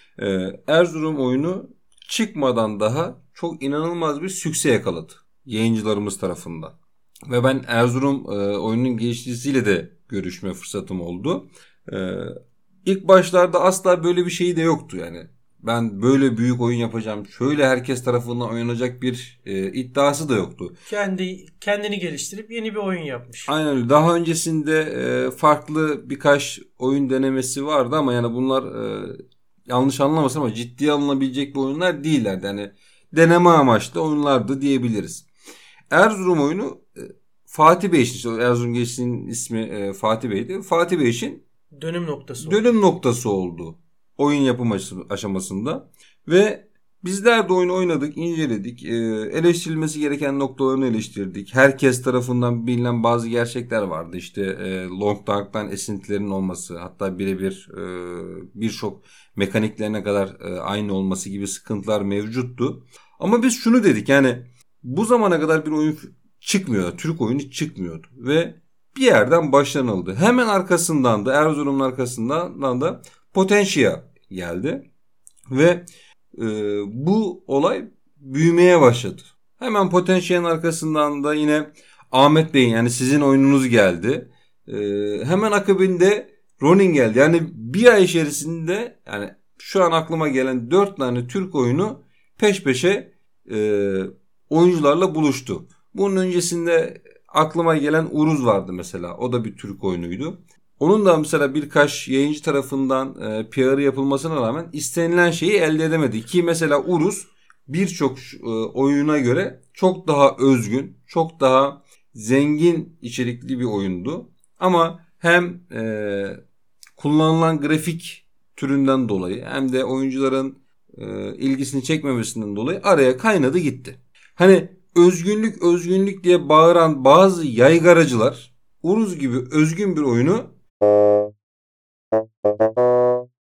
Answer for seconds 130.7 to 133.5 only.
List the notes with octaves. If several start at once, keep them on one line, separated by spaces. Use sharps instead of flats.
G#2
A2
G#2
A2
B2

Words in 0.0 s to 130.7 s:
Ee, Erzurum oyunu çıkmadan daha çok inanılmaz bir sükse yakaladı yayıncılarımız tarafından. Ve ben Erzurum e, oyunun geliştiricisiyle de görüşme fırsatım oldu. E, ilk başlarda asla böyle bir şey de yoktu yani. Ben böyle büyük oyun yapacağım, şöyle herkes tarafından oynanacak bir e, iddiası da yoktu. Kendi kendini geliştirip yeni bir oyun yapmış. Aynen öyle. Daha öncesinde e, farklı birkaç oyun denemesi vardı ama yani bunlar e, yanlış anlamasın ama ciddiye alınabilecek bir oyunlar değillerdi. Yani deneme amaçlı oyunlardı diyebiliriz. Erzurum oyunu e, Fatih Bey için, işte Erzurum Gençliği'nin ismi e, Fatih Bey'di. Fatih Bey için Dönüm noktası. dönüm noktası oldu oyun yapım aşamasında ve bizler de oyunu oynadık, inceledik, e, eleştirilmesi gereken noktalarını eleştirdik. Herkes tarafından bilinen bazı gerçekler vardı. İşte e, Long Dark'tan esintilerin olması, hatta birebir e, birçok mekaniklerine kadar e, aynı olması gibi sıkıntılar mevcuttu. Ama biz şunu dedik yani bu zamana kadar bir oyun çıkmıyordu. Türk oyunu çıkmıyordu ve bir yerden başlanıldı. Hemen arkasından da Erzurum'un arkasından da Potentia geldi. Ve e, bu olay büyümeye başladı. Hemen Potentia'nın arkasından da yine Ahmet Bey'in yani sizin oyununuz geldi. E, hemen akabinde Ronin geldi. Yani bir ay içerisinde yani şu an aklıma gelen dört tane Türk oyunu peş peşe e, oyuncularla buluştu. Bunun öncesinde aklıma gelen Uruz vardı mesela. O da bir Türk oyunuydu. Onun da mesela birkaç yayıncı tarafından e, PR'ı yapılmasına rağmen istenilen şeyi elde edemedi. Ki mesela Uruz birçok e, oyuna göre çok daha özgün, çok daha zengin içerikli bir oyundu. Ama hem e, kullanılan grafik türünden dolayı hem de oyuncuların e, ilgisini çekmemesinden dolayı araya kaynadı gitti. Hani özgünlük özgünlük diye bağıran bazı yaygaracılar Uruz gibi özgün bir oyunu